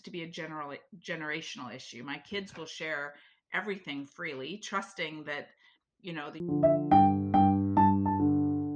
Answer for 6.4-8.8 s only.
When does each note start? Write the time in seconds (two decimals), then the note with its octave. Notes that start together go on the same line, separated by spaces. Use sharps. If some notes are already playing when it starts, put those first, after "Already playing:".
Already playing: F3
6.48 D3
6.63 E5
6.91 G2 G5
7.34 G2 G5
7.77 G2 A5
8.06 A5
8.20 D3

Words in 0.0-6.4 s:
to be a general generational issue. My kids will share everything freely, trusting that you know the